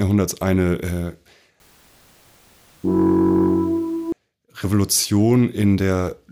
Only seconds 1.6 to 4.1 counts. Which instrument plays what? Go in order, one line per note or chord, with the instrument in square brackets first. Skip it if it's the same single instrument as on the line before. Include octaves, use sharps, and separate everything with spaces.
[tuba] F#2 [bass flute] E4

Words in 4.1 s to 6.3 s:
Revolution in der